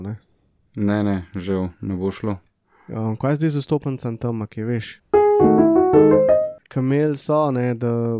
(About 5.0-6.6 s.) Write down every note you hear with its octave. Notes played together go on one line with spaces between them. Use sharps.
G#4
D#3 A3 F#4
E4
F#4
D#3 G#3 A4
C5
D#5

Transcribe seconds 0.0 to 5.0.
Ne? Ne, ne, žal ne bo šlo. Um, kaj zdaj z vstopencem tam, ki veš?